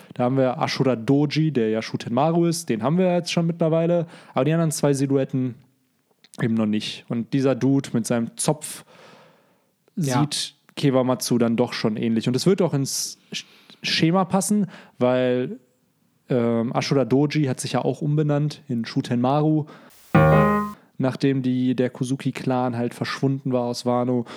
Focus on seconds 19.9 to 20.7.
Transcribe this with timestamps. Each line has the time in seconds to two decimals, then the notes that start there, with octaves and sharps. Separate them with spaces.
20.15 D#2
20.32 G#3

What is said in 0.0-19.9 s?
Da haben wir Ashura Doji, der ja Shutenmaru ist. Den haben wir jetzt schon mittlerweile. Aber die anderen zwei Silhouetten eben noch nicht. Und dieser Dude mit seinem Zopf Ja. sieht Kewamatsu dann doch schon ähnlich. Und es wird auch ins Sch- Schema passen, weil ähm, Ashura Doji hat sich ja auch umbenannt in Shutenmaru,